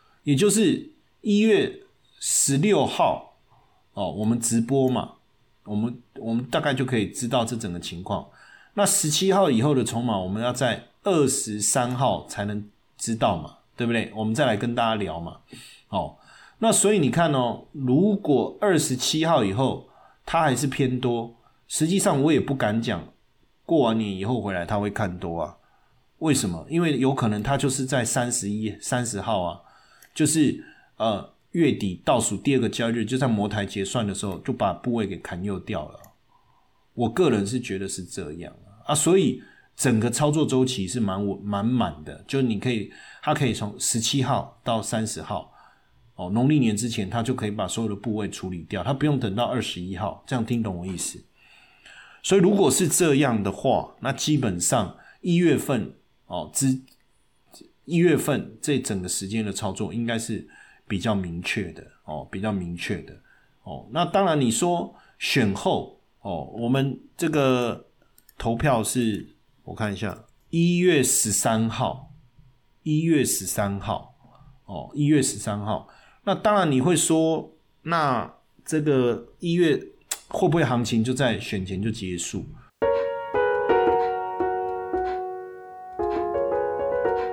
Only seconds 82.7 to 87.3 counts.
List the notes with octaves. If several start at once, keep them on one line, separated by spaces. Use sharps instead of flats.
A#4 C#5
G#4 B4
F#4 A#4
F#4 A#4
F#4
F#4
F4 G#4
F4 G#4
A#4 C#5
G#4 B4
C#5
B4
F#4 A#4